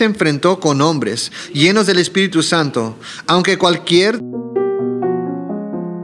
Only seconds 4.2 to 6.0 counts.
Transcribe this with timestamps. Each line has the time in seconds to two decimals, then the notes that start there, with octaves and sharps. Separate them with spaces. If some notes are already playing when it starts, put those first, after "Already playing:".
Already playing: B2
4.33 A#3
4.56 G3 G4
4.79 B2
5.02 F3 F#4
5.26 C#4
5.49 G#3
5.73 F3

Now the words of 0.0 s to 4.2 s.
enfrentó con hombres llenos del Espíritu Santo, aunque cualquier